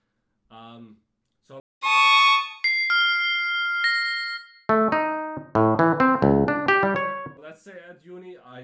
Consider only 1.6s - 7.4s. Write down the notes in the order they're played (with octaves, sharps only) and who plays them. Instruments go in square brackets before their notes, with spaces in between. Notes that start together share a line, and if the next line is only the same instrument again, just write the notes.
[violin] A5 D#6 [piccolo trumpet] C#6
[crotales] C7
F6
A#6
[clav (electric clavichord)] A3
D#4
A2
E3
C4
C#2
D4
G4
G3
C#5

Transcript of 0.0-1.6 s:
Um, so